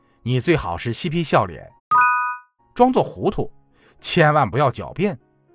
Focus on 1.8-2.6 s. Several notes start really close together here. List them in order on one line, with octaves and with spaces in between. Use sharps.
D#6 B5 F#6 D#7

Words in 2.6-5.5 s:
装作糊涂，千万不要狡辩。